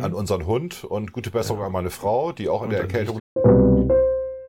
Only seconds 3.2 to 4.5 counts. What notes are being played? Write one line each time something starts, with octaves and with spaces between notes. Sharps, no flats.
C5
C2 B2 F#3 B4
C5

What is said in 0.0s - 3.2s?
an unseren Hund und gute Besserung an meine Frau, die auch an Und der Erkältung